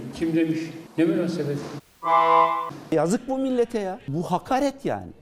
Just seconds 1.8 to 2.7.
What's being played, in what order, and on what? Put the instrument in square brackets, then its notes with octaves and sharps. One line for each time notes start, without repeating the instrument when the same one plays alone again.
[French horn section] E3 [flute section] B5 C6 D6